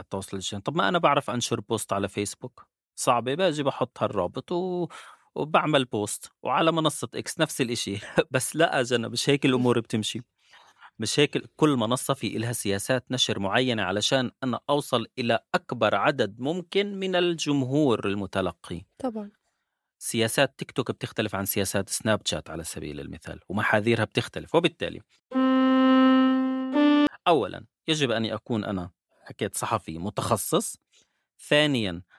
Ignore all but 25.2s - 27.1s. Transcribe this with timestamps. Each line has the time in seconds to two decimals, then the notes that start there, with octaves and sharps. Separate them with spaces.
25.33 C4
26.74 D4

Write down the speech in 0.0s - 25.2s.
التواصل الاجتماعي؟ طب ما أنا بعرف أنشر post على فيسبوك. صعبة باجي بحط هالرابط و... وبعمل post. وعلى منصة إكس نفس الإشي. بس لا جنى مش هيك الأمور بتمشي. مش هيك كل منصة في إلها سياسات نشر معينة علشان أنا أوصل إلى أكبر عدد ممكن من الجمهور المتلقي. طبعا. سياسات تيك توك بتختلف عن سياسات سناب شات على سبيل المثال ومحاذيرها بتختلف. وبالتالي